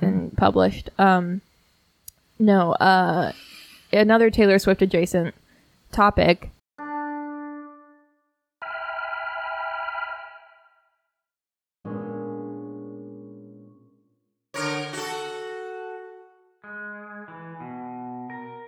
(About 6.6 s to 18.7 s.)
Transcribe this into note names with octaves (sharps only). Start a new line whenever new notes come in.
D4
E5 G5 G#5 B5 F6
A#2 G#3 B3 C#4 D4
D3 A#4 C#5
F#4 A4
G#3
E3
B2
A#4